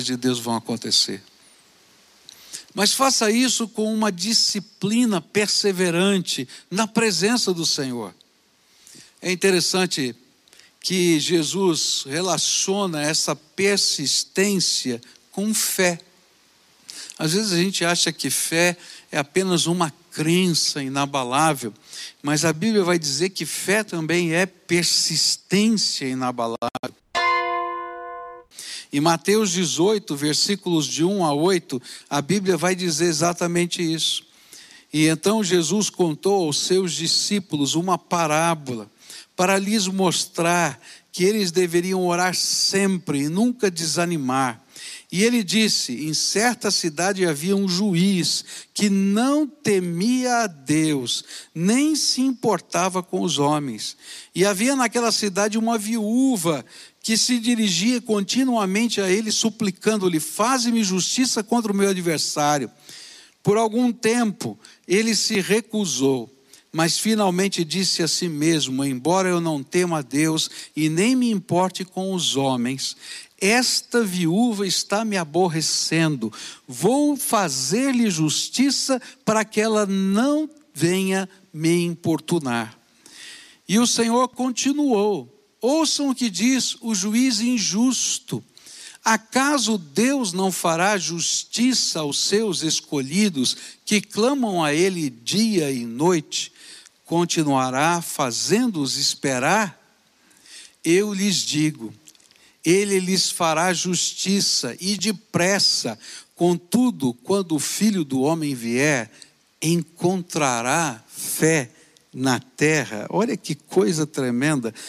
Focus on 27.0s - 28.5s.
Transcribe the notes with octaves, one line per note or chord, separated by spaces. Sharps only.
F4 B4 C6